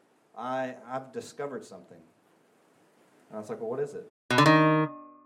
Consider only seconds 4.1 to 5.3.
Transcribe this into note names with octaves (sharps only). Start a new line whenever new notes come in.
B2
D3
D#3